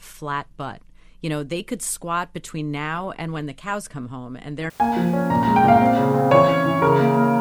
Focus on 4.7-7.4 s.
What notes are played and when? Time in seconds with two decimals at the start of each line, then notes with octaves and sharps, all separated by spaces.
4.80 A#3 G#5
4.96 F3
5.13 C#4
5.30 A#2 A#5
5.43 A#5
5.47 G#3
5.56 G5
5.64 A#2 F5
5.81 C4
5.97 C#3
6.14 C4
6.31 E3 C#5
6.48 C#4
6.65 E3
6.82 C#3 A#4
6.99 A#3
7.16 A#3